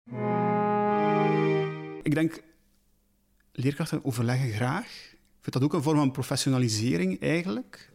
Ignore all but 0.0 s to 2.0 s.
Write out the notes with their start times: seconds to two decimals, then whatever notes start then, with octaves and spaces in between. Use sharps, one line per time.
0.11 B2 F3 G#3
0.89 D#3 D#4 G4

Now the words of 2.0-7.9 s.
ik denk, leerkrachten overleggen graag. Ik vind dat ook een vorm van professionalisering eigenlijk.